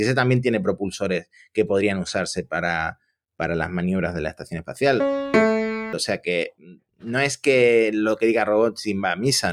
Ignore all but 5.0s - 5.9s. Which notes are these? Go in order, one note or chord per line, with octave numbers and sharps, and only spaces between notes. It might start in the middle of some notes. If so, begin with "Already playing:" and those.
Already playing: C#4
A3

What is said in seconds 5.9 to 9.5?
O sea que mm, no es que lo que diga Robot sin va a misa,